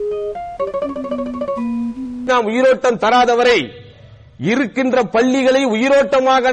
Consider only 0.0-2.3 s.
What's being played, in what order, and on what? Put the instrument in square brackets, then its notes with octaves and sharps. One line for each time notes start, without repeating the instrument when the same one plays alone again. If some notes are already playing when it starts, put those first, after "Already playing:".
Already playing: [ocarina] G#4
[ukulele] D#5
F5
[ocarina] G4 [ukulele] C#5
[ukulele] D5
C#5
[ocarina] C#4 [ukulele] D5
[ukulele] C#5
[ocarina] C4 [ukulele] D5
[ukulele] C#5
[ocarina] B3 [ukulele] D5
[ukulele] C#5
D5
C#5
D5
C#5
[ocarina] A#3 [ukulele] B4
[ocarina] C4
B3